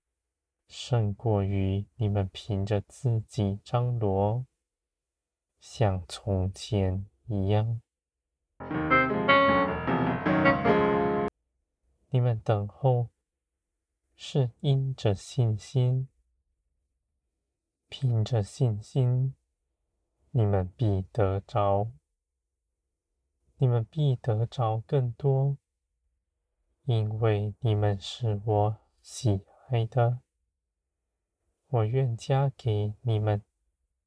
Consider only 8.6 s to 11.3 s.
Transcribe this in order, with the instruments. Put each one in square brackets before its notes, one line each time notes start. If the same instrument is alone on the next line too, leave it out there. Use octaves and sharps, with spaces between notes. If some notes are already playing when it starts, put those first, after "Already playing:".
Already playing: [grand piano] F1
D#2 D#3
[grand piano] C3 [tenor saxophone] C4
[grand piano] F3 G#3
[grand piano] E1 [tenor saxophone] C#4
[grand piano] D2 D3 F#3
E1
E2 C3 F3
G1
F#2 D#3 F#3
[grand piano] C#2 [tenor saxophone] C#4
[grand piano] C#3 F3 G#3 [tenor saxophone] A#3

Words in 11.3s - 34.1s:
你们等候是因着信心，凭着信心，你们必得着。你们必得着更多，因为你们是我喜爱的。我愿加给你们，